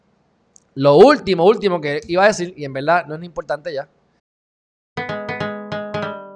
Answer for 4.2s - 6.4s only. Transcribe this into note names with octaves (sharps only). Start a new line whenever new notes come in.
B3
G#3
B3
G#3
G#3
G#3
G3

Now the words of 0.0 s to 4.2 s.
lo último, último que iba a decir, y en verdad no es importante ya,